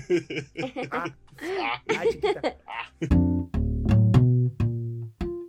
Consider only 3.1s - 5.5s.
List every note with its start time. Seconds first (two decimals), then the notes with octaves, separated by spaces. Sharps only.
3.11 F2 D4
3.54 D1
3.89 A2 F#3
4.14 B2
4.60 A#2
5.21 F4